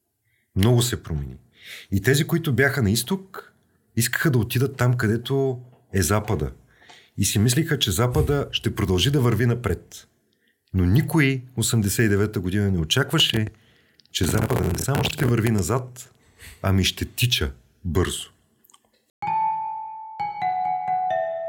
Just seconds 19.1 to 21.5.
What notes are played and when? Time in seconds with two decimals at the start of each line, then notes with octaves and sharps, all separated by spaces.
19.22 G#5
19.27 A5
20.20 G#5
20.42 F#5
20.65 G#5
20.88 F#5
21.11 E5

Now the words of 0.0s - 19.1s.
Много се промени. И тези, които бяха на изток, искаха да отидат там, където е Запада. И си мислиха, че Запада ще продължи да върви напред. Но никой 89-та година не очакваше, че Запада не само ще върви назад, ами ще тича бързо.